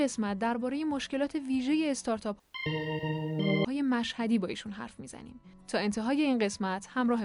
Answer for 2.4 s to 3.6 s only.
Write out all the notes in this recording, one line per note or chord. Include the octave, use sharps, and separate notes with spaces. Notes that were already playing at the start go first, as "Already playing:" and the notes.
C6
D#3 A#5
D#3
G3 C6